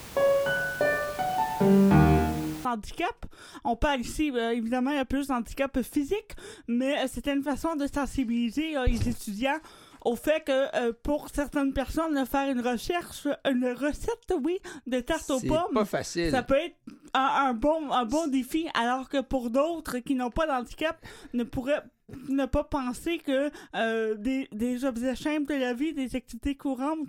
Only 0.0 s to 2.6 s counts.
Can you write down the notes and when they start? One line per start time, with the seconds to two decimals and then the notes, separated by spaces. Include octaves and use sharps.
0.17 C#5
0.46 F#6
0.81 D5
1.19 F#5
1.38 A5
1.60 G3
1.91 D#2
2.17 D#3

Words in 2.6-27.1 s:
handicap. On parle ici euh, évidemment il y a plus d'handicap physique, mais euh, c'était une façon de sensibiliser euh, les étudiants au fait que euh, pour certaines personnes de faire une recherche, une recette, oui, de tarte aux pommes, pas facile. ça peut être un, un bon un bon défi, alors que pour d'autres qui n'ont pas d'handicap ne pourraient ne pas penser que euh, des, des objets simples de la vie, des activités courantes